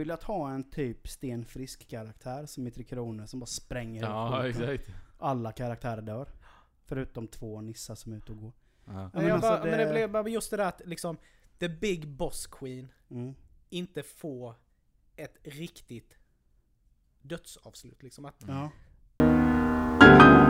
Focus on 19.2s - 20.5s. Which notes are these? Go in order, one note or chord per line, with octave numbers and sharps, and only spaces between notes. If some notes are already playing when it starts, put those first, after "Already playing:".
Already playing: D#2 D#3 B3 D#4
D2 D3 G3 B3 F6 G#6
D#6 G6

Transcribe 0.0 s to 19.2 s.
velat ha en typ stenfrisk karaktär som i Tre Kronor som bara spränger Ja, exakt. Alla karaktärer dör. Förutom två nissar som är ute och går. Ja. Men, men alltså bara, det- men det blev bara just det där att liksom The Big Boss Queen Mm. inte få ett riktigt dödsavslut liksom. Att, Ja.